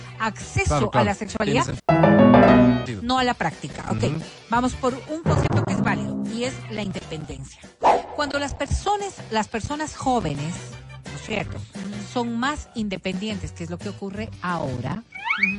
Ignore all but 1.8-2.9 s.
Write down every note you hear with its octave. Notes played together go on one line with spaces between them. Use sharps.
E3 E5
G#2 D5
B2 C#5
C2 D5
E5
B2 D#5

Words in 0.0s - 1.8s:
acceso Claro, claro. a la sexualidad,